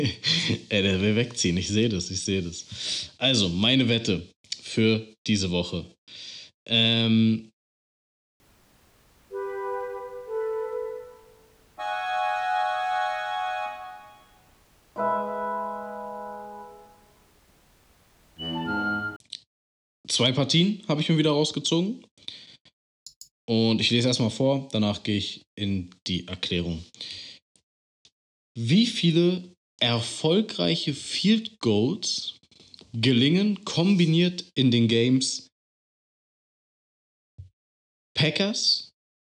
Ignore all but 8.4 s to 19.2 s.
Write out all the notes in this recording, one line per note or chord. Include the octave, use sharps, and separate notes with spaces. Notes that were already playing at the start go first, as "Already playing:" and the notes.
G4 B4
A4 B4
D#5 F#5 G#5 C#6 E6
G#3 B4 E5
E2 F#7
A5
G#2 F6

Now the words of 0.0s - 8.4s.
Ey, der will wegziehen. Ich sehe das, ich sehe das. Also, meine Wette für diese Woche. Ähm,